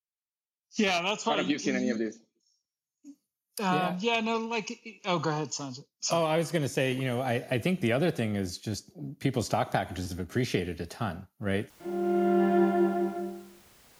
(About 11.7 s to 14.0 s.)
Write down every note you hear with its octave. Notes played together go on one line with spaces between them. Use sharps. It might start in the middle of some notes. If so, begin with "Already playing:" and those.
G3 F4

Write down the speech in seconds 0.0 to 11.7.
Yeah, that's why. Have you seen any of these? Uh, yeah. yeah. no, like, oh, go ahead, Sanjay. Oh, I was going to say, you know, I, I think the other thing is just people's stock packages have appreciated a ton, right?